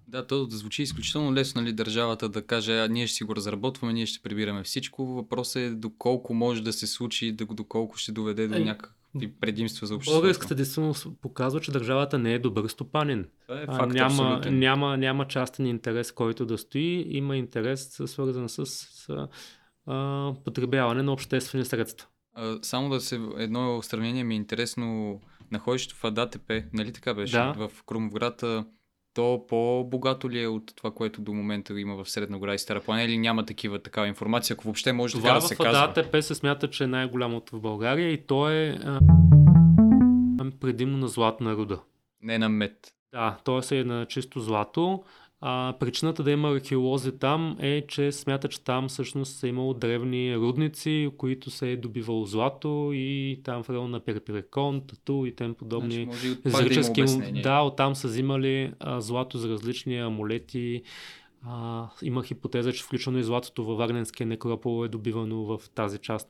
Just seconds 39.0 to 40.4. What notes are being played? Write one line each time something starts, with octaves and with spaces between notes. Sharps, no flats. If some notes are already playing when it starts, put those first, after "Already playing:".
Already playing: F2 D3
E3
D3
F3
E3
A3
C4
B3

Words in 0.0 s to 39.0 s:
Да, то да звучи изключително лесно, нали, държавата да каже, а, ние ще си го разработваме, ние ще прибираме всичко. Въпросът е доколко може да се случи, доколко ще доведе до някакви предимства за обществото. Българската действителност показва, че държавата не е добър стопанин. Това е факт, няма, няма, няма частен интерес, който да стои, има интерес свързан с, с а, потребяване на обществени средства. А, само да се едно сравнение ми е интересно. Находището в АДАТП, нали така беше? Да. В Крумовград, то по-богато ли е от това, което до момента има в Средна гора и Стара плана или няма такива такава информация, ако въобще може това така да се казва? Това в АДАТП се смята, че е най-голямото в България и то е